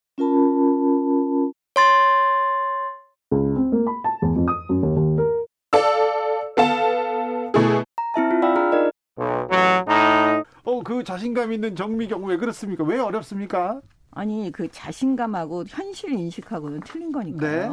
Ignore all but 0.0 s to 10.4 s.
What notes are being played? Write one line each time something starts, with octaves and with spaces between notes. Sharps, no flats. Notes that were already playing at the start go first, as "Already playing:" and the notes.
C#4 F4 A#4 A5 B5
C#5 C6 A6
C#2
C4
A#3
B5
A5
E2
F2
D#6
F#2
D#2
D#2
A#4
A4 D5 F5 E6
B3 A4 F5 A5
B2 A3 E4 G#4
A#5
C4 E4 E5 A5
F4
D5 F5 G5 B5 E6
D4 F4 G#4 A#5 F6
D#4 A#4 D5 D#5
B1
A1 F#3
A2 D#4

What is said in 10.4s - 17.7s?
어, 그 자신감 있는 정미경 왜 그렇습니까? 왜 어렵습니까? 아니, 그 자신감하고 현실 인식하고는 틀린 거니까요.